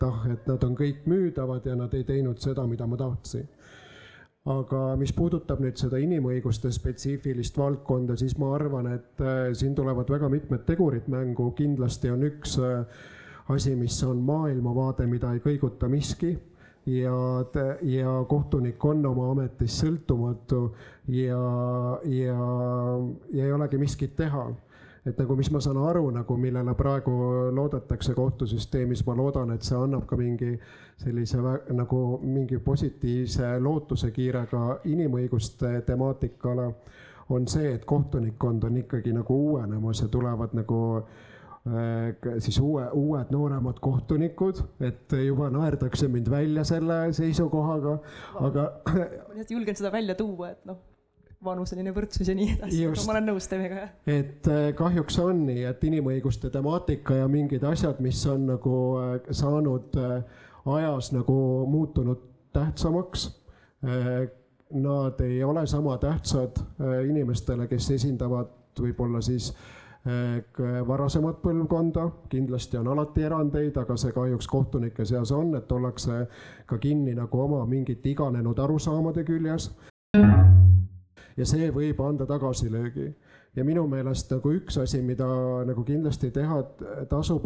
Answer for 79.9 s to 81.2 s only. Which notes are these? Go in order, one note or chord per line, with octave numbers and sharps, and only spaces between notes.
G#3
G#2
F#2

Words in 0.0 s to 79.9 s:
ah, et nad on kõik müüdavad ja nad ei teinud seda, mida ma tahtsin. Aga mis puudutab nüüd seda inimõiguste spetsiifilist valdkonda, siis ma arvan, et äh, siin tulevad väga mitmed tegurid mängu, kindlasti on üks äh, asi, mis on maailmavaade, mida ei kõiguta miski ja, ja kohtunik on oma ametis sõltumatu ja, ja, ja ei olegi miskit teha et nagu, mis ma saan aru nagu, millele praegu loodetakse kohtusüsteemis, ma loodan, et see annab ka mingi sellise nagu mingi positiivse lootusekiirega inimõiguste temaatikale. on see, et kohtunikkond on ikkagi nagu uuenemas ja tulevad nagu äh, siis uue, uued nooremad kohtunikud, et juba naerdakse mind välja selle seisukohaga, aga. ma julgen seda välja tuua, et noh vanuseline võrdsus ja nii edasi, aga ma olen nõus teiega, et äh, kahjuks on nii, et inimõiguste temaatika ja mingid asjad, mis on nagu äh, saanud äh, ajas nagu muutunud tähtsamaks. Nad ei ole sama tähtsad inimestele, kes esindavad võib-olla siis äh, varasemat põlvkonda, kindlasti on alati erandeid, aga see kahjuks kohtunike seas on, et ollakse ka kinni nagu oma mingite iganenud arusaamade küljes